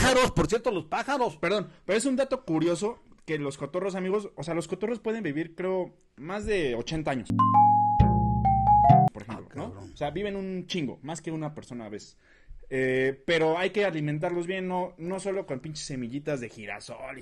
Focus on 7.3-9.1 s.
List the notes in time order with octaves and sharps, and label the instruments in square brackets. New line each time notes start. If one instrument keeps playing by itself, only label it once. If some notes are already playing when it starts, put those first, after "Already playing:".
Already playing: [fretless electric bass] A2 F#3 A#3 C#4
[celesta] C6
G#5
[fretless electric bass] C2 A#2 F3 G#3
[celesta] G5
G#5
F5
[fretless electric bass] C3 D#3 G3 [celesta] F#5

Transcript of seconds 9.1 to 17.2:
por ejemplo, Ah, ¿no? O sea, viven un chingo, más que una persona a veces. Eh, pero hay que alimentarlos bien, no, no solo con pinches semillitas de girasol y